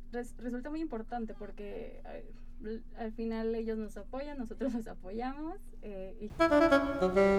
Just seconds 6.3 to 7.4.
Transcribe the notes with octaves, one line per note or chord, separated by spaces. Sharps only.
E4
D4
E4
C#4
F#3
G3